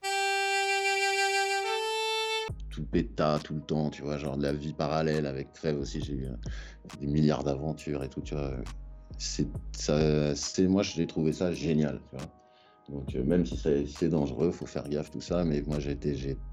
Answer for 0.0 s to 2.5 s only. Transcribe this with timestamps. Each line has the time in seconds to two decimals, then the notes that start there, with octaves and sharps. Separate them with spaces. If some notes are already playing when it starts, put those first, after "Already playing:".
0.04 G4
1.65 A4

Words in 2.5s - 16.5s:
tout péta tout le temps, tu vois, genre de la vie parallèle avec Crève aussi, j'ai eu euh, des milliards d'aventures et tout, tu vois. C'est, moi, j'ai trouvé ça génial. Donc, euh, même si c'est dangereux, faut faire gaffe, tout ça, mais moi, j'ai été, j'ai,